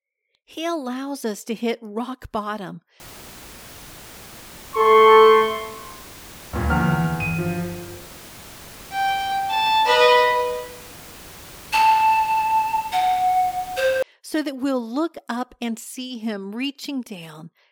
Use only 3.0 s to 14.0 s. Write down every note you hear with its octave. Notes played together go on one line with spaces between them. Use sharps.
A3 A4 C6 C#6
D2 G2 A#2
E2 D3 F3 F#3 F6
E3
G1 D#7
F3
G5
A5
B4 D#5
A5
F#5
C5